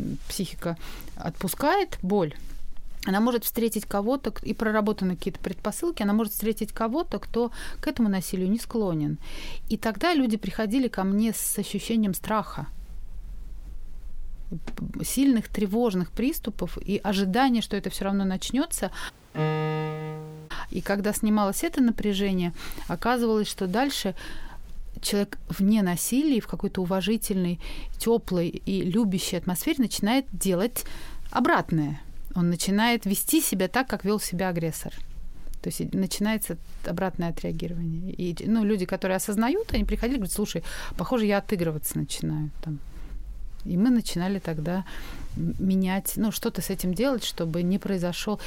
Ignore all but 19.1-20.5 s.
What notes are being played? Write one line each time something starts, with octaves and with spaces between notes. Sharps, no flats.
D#3